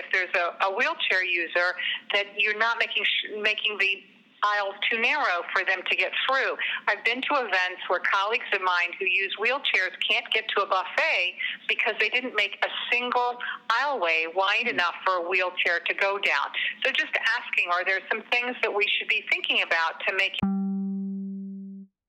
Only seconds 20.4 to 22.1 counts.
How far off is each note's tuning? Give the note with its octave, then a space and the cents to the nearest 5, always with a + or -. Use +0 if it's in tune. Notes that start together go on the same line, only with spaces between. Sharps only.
G3 -10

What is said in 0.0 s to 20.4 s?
If there's a, a wheelchair user, that you're not making making the aisles too narrow for them to get through. I've been to events where colleagues of mine who use wheelchairs can't get to a buffet because they didn't make a single aisleway wide hmm. enough for a wheelchair to go down. So just asking, are there some things that we should be thinking about to make